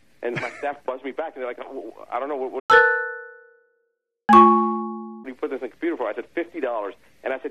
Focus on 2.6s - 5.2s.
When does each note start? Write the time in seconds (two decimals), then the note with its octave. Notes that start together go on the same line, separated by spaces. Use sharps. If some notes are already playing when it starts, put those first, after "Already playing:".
2.70 A#4 B4 A5 E6 F#6 A6
4.29 A3 F4 G#5 C#6